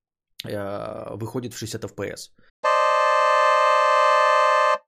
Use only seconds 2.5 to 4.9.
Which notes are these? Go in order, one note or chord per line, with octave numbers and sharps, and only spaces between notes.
C5 D5 D#5 A5